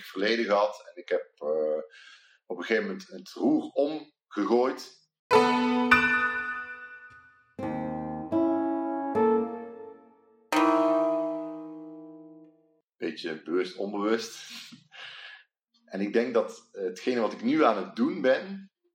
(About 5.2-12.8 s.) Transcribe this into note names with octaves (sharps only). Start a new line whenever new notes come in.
B3 A4 B4
D#6 F#6 A6 D7 E7
D#2 C4
C#4 E4
A#3 A4
D#3 E3